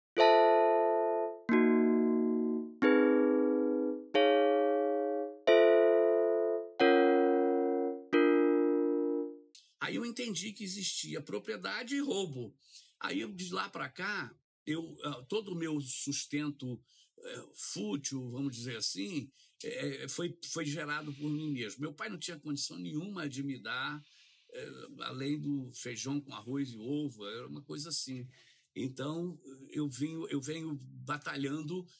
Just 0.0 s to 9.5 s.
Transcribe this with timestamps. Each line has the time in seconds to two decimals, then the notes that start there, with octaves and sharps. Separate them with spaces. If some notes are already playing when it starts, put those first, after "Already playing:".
0.17 F4 A4 C5 E5 A5
1.49 A#3 D#4 F#4
2.82 C4 D#4 G#4 B4
4.14 D#4 G#4 C#5 F5
5.47 F4 A4 C5 E5
6.80 C#4 F4 A#4 C#5 F#5
8.13 D4 F4 A#4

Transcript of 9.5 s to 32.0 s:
Aí eu entendi que existia propriedade e roubo. Aí eu, de lá para cá, eu ah, todo o meu sustento é, fútil, vamos dizer assim, é, foi, foi gerado por mim mesmo. Meu pai não tinha condição nenhuma de me dar além do feijão com arroz e ovo, era uma coisa assim. Então, eu venho, eu venho batalhando,